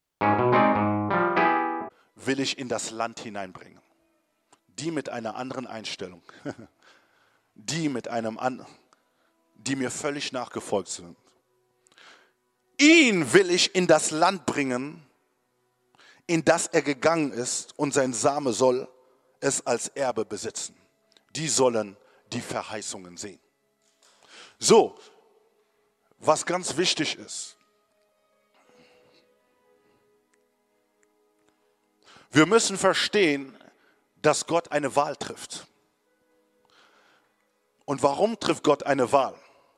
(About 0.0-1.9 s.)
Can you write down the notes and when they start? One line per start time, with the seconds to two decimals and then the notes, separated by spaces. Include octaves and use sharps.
0.21 G#2 C#4
0.38 B2
0.52 G#3 C4 D#4 C#5 D5
0.75 G#2
1.11 F3 G3
1.36 B3 E4 G4 G#4